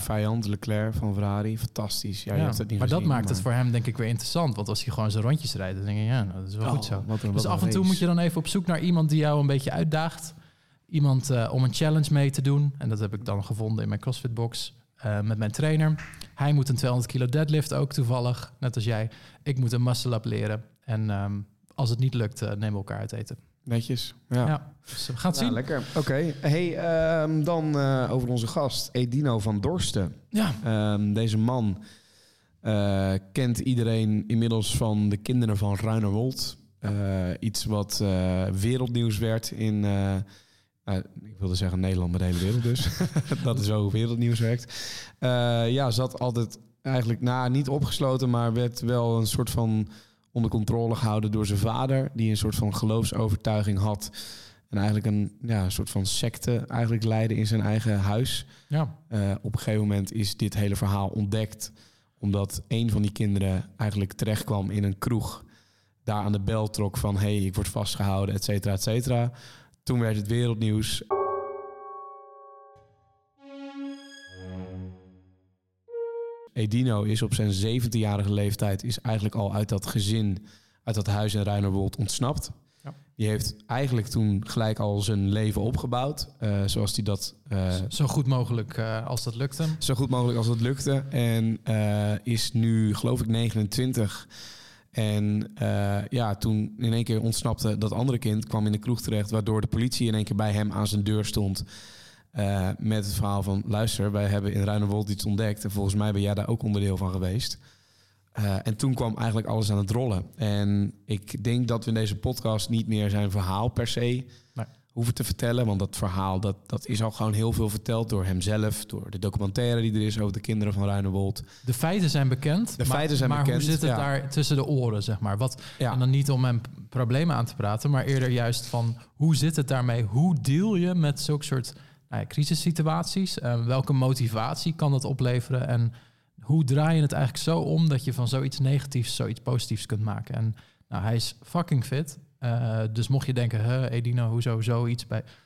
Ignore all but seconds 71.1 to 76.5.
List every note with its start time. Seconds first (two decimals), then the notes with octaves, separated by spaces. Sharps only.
71.11 G4 G#4 C#5 D5 G5 C#6
73.36 C#4
73.78 G#6
74.26 F#2
75.89 A#4